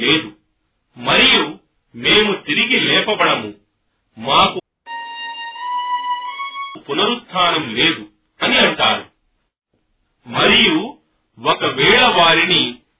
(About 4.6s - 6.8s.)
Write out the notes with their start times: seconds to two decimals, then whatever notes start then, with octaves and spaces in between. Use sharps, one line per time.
4.88 A#5
5.58 B5
6.28 C#6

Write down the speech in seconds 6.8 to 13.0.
పునరుత్థానం లేదు అని అంటారు. మరియు ఒకవేళ వారిని